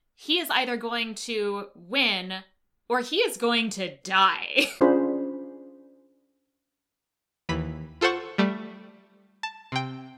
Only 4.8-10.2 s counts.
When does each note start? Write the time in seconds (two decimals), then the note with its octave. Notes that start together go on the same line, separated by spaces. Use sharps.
4.81 C#4 D4 F4 G#4 C5 B5
7.49 D#2 E3 B5 B6
8.01 F4 A4 C5 F#5 C#6
8.38 G3 A3 D5
9.43 A5
9.72 C3 G5